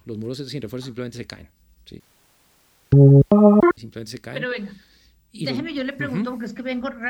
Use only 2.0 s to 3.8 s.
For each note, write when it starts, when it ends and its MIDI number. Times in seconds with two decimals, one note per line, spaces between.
2.92 3.21 49
3.32 3.60 56
3.63 3.71 65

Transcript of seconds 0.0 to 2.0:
Los muros sin refuerzo simplemente se caen. ¿sí?